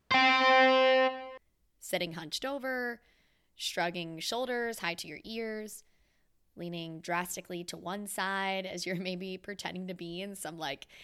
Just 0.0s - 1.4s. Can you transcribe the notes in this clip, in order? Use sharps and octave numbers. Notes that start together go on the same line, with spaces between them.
C5 G5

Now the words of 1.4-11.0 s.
Sitting hunched over, shrugging shoulders high to your ears, leaning drastically to one side as you're maybe pretending to be in some like